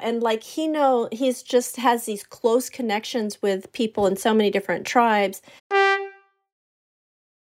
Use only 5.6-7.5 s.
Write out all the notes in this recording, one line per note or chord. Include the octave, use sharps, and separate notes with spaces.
G4